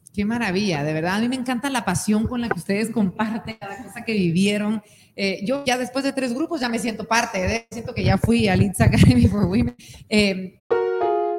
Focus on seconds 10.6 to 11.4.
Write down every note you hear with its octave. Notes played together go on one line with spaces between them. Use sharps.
F#4 A#4
F4 G#4